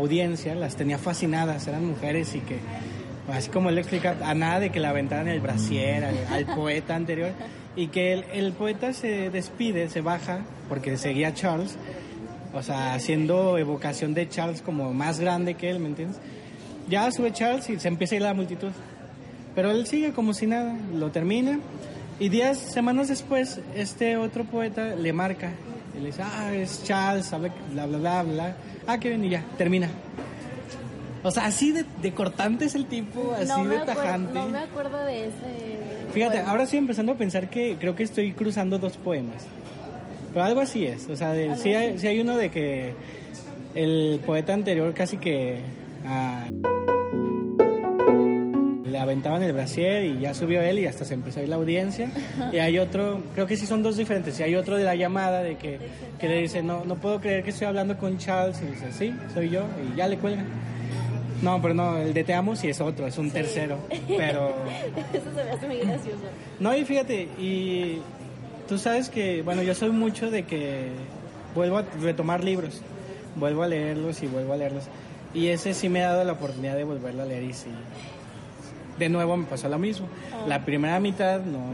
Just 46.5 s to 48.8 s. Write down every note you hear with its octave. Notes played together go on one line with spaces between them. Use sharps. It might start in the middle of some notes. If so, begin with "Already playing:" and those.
Already playing: F#2 F#3 A3 C#4 E4
B4
B4
B2 F#3 A3 C#4 A4
A4
F#4
B4
B2 B3 F#4 A4
C#4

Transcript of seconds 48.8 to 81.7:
le aventaban el brasier y ya subió él y hasta se empezó a ir la audiencia. Y hay otro, creo que sí son dos diferentes. Y hay otro de la llamada de que, que le dice, no, no puedo creer que estoy hablando con Charles. Y dice, sí, soy yo. Y ya le cuelgan. No, pero no, el de Te Amo sí es otro, es un tercero. Pero... Eso se me hace muy gracioso. No, y fíjate, y tú sabes que, bueno, yo soy mucho de que vuelvo a retomar libros, vuelvo a leerlos y vuelvo a leerlos. Y ese sí me ha dado la oportunidad de volverlo a leer y sí. De nuevo me pasó lo mismo. Oh. La primera mitad no,